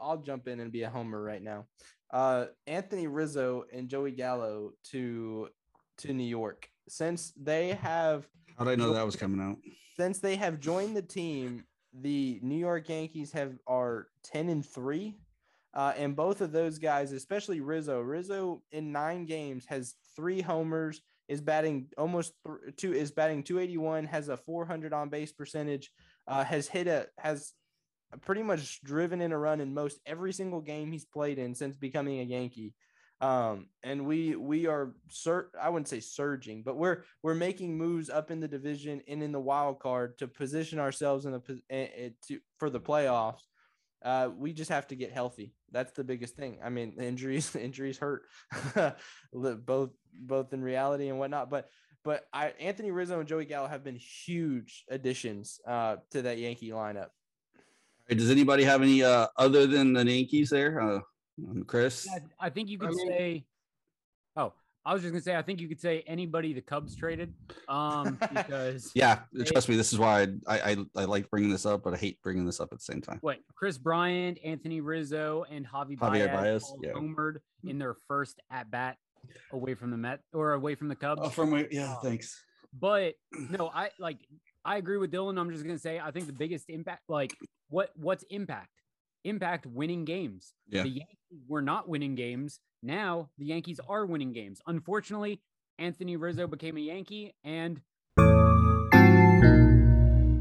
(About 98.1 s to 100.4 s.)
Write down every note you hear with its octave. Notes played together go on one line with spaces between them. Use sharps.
E2 A2 A4 C#5 D6 D#6
G#2 F3 C4 F#4 A5 C7
B1 A#2 D#4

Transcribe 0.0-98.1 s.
I'll jump in and be a homer right now. Uh, Anthony Rizzo and Joey Gallo to to New York since they have How did I know that was coming out? since they have joined the team. The New York Yankees have are ten and three, uh, and both of those guys, especially Rizzo. Rizzo in nine games has three homers. Is batting almost th- two. Is batting two eighty one. Has a four hundred on base percentage. Uh, has hit a has pretty much driven in a run in most every single game he's played in since becoming a Yankee. Um, and we we are sur- I wouldn't say surging, but we're we're making moves up in the division and in the wild card to position ourselves in the eh, eh, to for the playoffs. Uh, we just have to get healthy. That's the biggest thing. I mean, injuries injuries hurt, both both in reality and whatnot. But but I Anthony Rizzo and Joey Gallo have been huge additions uh, to that Yankee lineup. Does anybody have any uh other than the Yankees there? Um, Chris? Yeah, I think you could I mean- say. Oh, I was just gonna say. I think you could say anybody the Cubs traded, um, because Yeah, trust me, this is why I, I I like bringing this up, but I hate bringing this up at the same time. what Kris Bryant, Anthony Rizzo, and Javi Javier Baez, Baez, all yeah. homered in their first at bat away from the Met or away from the Cubs. Oh, from my, yeah, thanks. But no, I like I agree with Dylan. I'm just gonna say I think the biggest impact, like what what's impact? Impact winning games. Yeah. The Yankees were not winning games. Now the Yankees are winning games. Unfortunately, Anthony Rizzo became a Yankee, and